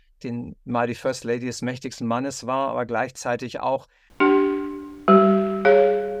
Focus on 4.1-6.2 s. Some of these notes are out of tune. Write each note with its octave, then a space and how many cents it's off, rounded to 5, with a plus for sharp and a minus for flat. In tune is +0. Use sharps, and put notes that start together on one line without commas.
D4 +0 G4 -10 F#5 +40
G3 +0 G4 -40
G#4 +0 C#5 +0 F5 +0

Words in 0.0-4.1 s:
den mal die First Lady des mächtigsten Mannes war, aber gleichzeitig auch